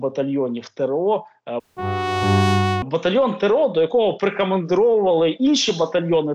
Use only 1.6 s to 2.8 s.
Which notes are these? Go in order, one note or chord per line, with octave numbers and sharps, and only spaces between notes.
G2 F#4
G2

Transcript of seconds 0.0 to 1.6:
батальйонів ТРО, е,